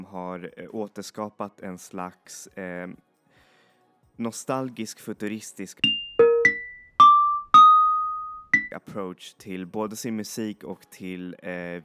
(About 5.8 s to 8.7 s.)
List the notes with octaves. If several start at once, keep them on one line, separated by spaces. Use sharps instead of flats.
F7
A#4
B6
D6
D#6
B6